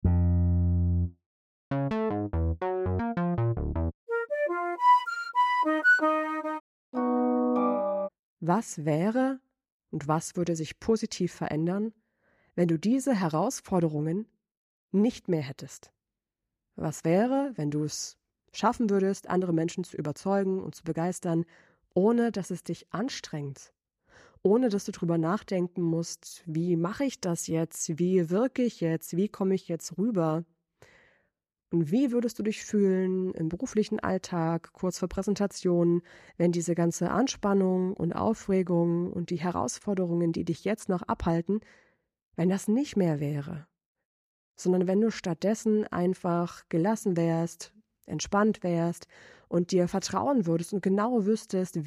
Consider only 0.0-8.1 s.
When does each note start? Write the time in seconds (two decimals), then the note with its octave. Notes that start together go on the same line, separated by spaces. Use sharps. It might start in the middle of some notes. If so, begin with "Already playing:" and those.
0.05 F2
1.71 C#3
1.91 A3
2.10 G#2
2.33 E2
2.62 F#3
2.86 F#2
2.99 A#3
3.17 F3
3.38 A#2
3.57 D1
3.76 E2
4.08 A#4
4.29 D5
4.48 F4
4.78 B5
5.07 F6
5.35 B5
5.65 D#4
5.84 F#6
6.01 D#4
6.43 D#4
6.95 B3 D#4 F#4
7.55 G3 G#5 D6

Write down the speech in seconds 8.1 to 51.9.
was wäre und was würde sich positiv verändern, wenn du diese Herausforderungen nicht mehr hättest? Was wäre, wenn du es schaffen würdest, andere Menschen zu überzeugen und zu begeistern, ohne dass es dich anstrengt, ohne dass du drüber nachdenken musst, wie mache ich das jetzt, wie wirke ich jetzt, wie komme ich jetzt rüber. Und wie würdest du dich fühlen im beruflichen Alltag, kurz vor Präsentationen, wenn diese ganze Anspannung und Aufregung und die Herausforderungen, die dich jetzt noch abhalten, wenn das nicht mehr wäre, sondern wenn du stattdessen einfach gelassen wärst, entspannt wärst und dir vertrauen würdest und genau wüsstest,